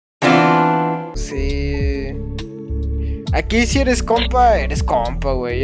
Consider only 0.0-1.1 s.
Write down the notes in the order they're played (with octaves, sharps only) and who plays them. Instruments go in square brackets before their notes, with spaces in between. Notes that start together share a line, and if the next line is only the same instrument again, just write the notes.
[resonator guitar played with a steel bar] E3 B3 C4 D4 F4